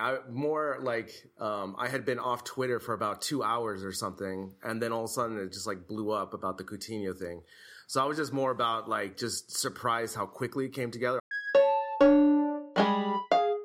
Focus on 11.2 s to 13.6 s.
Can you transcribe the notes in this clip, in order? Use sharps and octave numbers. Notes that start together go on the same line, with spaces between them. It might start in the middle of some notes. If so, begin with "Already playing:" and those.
G#6
C#5 A5
D4 C#5
G3 G#3 G#4 B5
G#4 F5